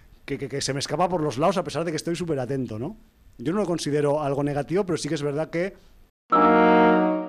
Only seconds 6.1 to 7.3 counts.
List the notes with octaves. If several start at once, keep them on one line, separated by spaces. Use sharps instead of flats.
F#3 A#3 D4 D#4 E6